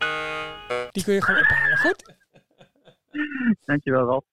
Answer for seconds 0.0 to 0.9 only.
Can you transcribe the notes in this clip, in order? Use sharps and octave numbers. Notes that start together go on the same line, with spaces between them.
D#3 G#4 F#6
B2